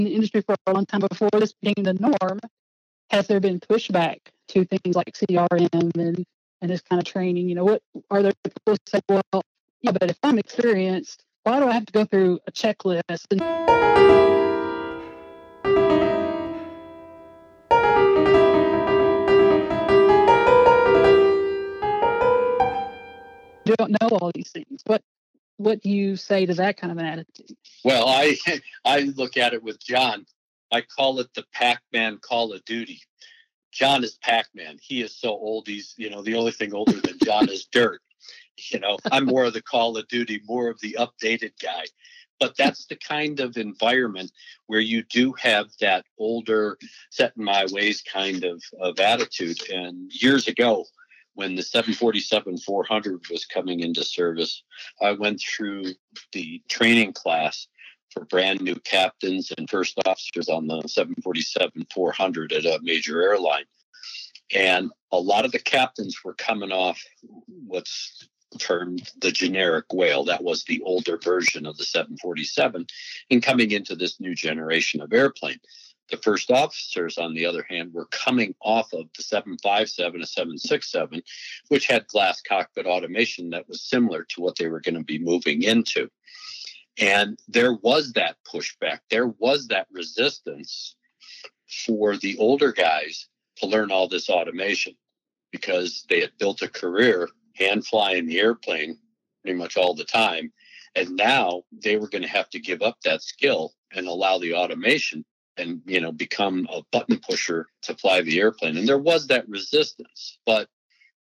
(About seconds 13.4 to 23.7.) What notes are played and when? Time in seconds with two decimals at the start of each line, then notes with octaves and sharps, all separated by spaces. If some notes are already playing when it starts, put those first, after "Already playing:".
Already playing: E4
13.68 A#4
13.82 G#4
13.96 G4
14.09 E4
15.65 G4
15.76 E4
15.90 D#4
16.01 E4
17.71 A#4
17.83 G#4
17.96 G4
18.16 D#4
18.26 G4
18.34 E4
18.54 D#4
18.73 E4
18.87 G4
18.99 E4
19.28 G4
19.39 E4
19.50 D#4
19.70 E4
19.89 G4
20.09 G#4
20.28 A#4
20.47 B4
20.66 A#4
20.86 G4
20.95 E4
21.04 G4
21.82 G#4
22.02 A#4
22.21 B4
22.60 G5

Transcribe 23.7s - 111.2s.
don't know all these things? What what do you say to that kind of an attitude? Well, I I look at it with John. I call it the Pac-Man Call of Duty. John is Pac-Man. He is so old. He's you know the only thing older than John is dirt. You know, I'm more of the Call of Duty, more of the updated guy. But that's the kind of environment where you do have that older, set in my ways kind of, of attitude. And years ago, when the 747 400 was coming into service, I went through the training class for brand new captains and first officers on the 747 400 at a major airline. And a lot of the captains were coming off what's termed the generic whale. That was the older version of the 747 and coming into this new generation of airplane. The first officers, on the other hand, were coming off of the 757 a 767, which had glass cockpit automation that was similar to what they were going to be moving into. And there was that pushback, there was that resistance for the older guys to learn all this automation because they had built a career hand flying the airplane pretty much all the time. And now they were going to have to give up that skill and allow the automation and you know become a button pusher to fly the airplane and there was that resistance but